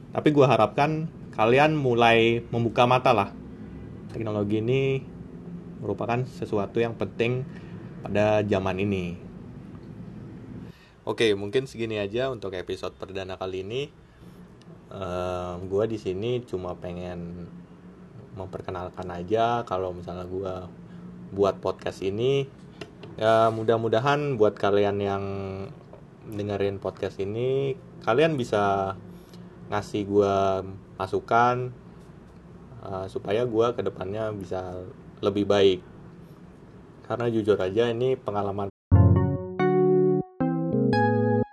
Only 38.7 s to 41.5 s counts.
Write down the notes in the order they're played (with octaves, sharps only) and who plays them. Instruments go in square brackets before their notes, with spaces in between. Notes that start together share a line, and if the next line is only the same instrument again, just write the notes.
[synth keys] F#2 A2 F3 [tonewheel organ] C#3
[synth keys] F#3
[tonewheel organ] D3 F#3 [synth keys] F#4
[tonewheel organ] E3 [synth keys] C4
[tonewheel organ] C3 G#3 A#3
[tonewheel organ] A2 B3 G#4 [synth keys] G#5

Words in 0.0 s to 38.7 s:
tapi gue harapkan kalian mulai membuka mata lah. Teknologi ini merupakan sesuatu yang penting pada zaman ini. Oke, mungkin segini aja untuk episode perdana kali ini. gue di sini cuma pengen memperkenalkan aja kalau misalnya gue buat podcast ini ya mudah-mudahan buat kalian yang dengerin podcast ini kalian bisa ngasih gue masukan uh, supaya gue ke depannya bisa lebih baik karena jujur aja ini pengalaman